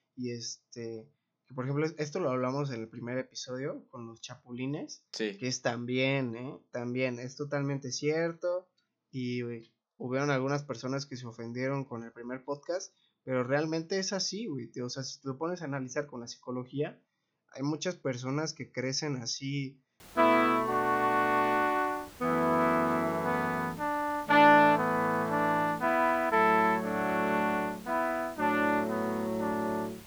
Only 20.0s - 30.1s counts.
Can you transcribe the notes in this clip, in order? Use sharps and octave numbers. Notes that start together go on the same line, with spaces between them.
B2 A3 B3 E4
D4 F#4
F#2 E3 A3 B3 E4
B3
D4
A2 E3 A3 D4
B3
D4
B3 E4
A2 F#3 A3 E4 A4
D4 F#4
B3 E4
A2 F#3 A3 D4
B3
D4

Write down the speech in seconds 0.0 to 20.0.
y este, que por ejemplo esto lo hablamos en el primer episodio con los chapulines, que es también, ¿eh? También es totalmente cierto y hubieron algunas personas que se ofendieron con el primer podcast, pero realmente es así, güey. O sea, si te lo pones a analizar con la psicología, hay muchas personas que crecen así,